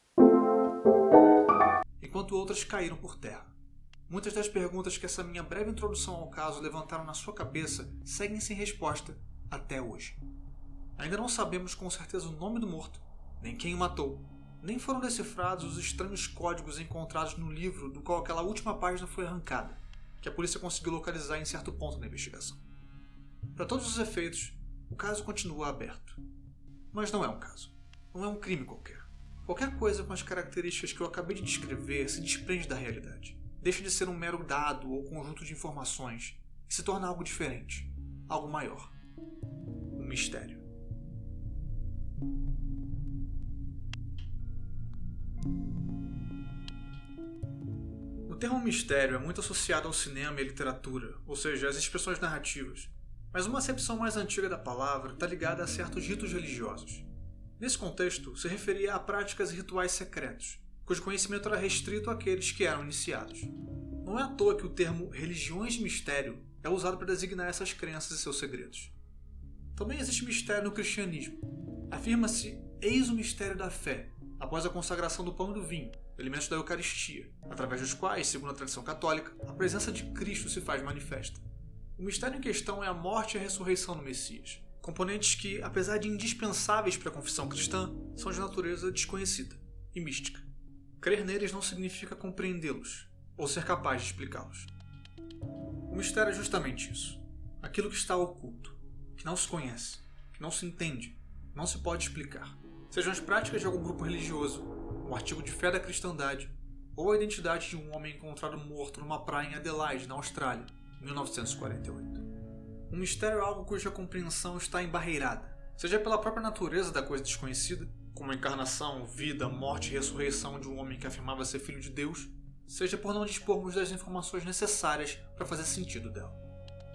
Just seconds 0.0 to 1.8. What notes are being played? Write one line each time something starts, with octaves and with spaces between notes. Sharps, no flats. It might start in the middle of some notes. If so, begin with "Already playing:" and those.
A3 C4 F4
A3 G4 C5 E5
D#4 G#4 B4 F#5 A5
D6 D#6
F#5 G5 C#6 D6 A6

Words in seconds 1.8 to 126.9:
enquanto outras caíram por terra. Muitas das perguntas que essa minha breve introdução ao caso levantaram na sua cabeça seguem sem resposta até hoje. Ainda não sabemos com certeza o nome do morto, nem quem o matou, nem foram decifrados os estranhos códigos encontrados no livro do qual aquela última página foi arrancada, que a polícia conseguiu localizar em certo ponto da investigação. Para todos os efeitos, o caso continua aberto. Mas não é um caso. Não é um crime qualquer. Qualquer coisa com as características que eu acabei de descrever se desprende da realidade deixa de ser um mero dado ou conjunto de informações e se torna algo diferente, algo maior. Um mistério. O termo mistério é muito associado ao cinema e literatura, ou seja, às expressões narrativas, mas uma acepção mais antiga da palavra está ligada a certos ritos religiosos. Nesse contexto, se referia a práticas e rituais secretos, cujo conhecimento era restrito àqueles que eram iniciados. Não é à toa que o termo religiões de mistério é usado para designar essas crenças e seus segredos. Também existe mistério no cristianismo. Afirma-se eis o mistério da fé, após a consagração do pão e do vinho, elementos da Eucaristia, através dos quais, segundo a tradição católica, a presença de Cristo se faz manifesta. O mistério em questão é a morte e a ressurreição do Messias, componentes que, apesar de indispensáveis para a confissão cristã, são de natureza desconhecida e mística. Crer neles não significa compreendê-los ou ser capaz de explicá-los. O mistério é justamente isso: aquilo que está oculto, que não se conhece, que não se entende, não se pode explicar. Sejam as práticas de algum grupo religioso, um artigo de fé da cristandade, ou a identidade de um homem encontrado morto numa praia em Adelaide, na Austrália, em 1948. Um mistério é algo cuja compreensão está embarreirada, seja pela própria natureza da coisa desconhecida, como a encarnação, vida, morte e ressurreição de um homem que afirmava ser filho de Deus, seja por não dispormos das informações necessárias para fazer sentido dela.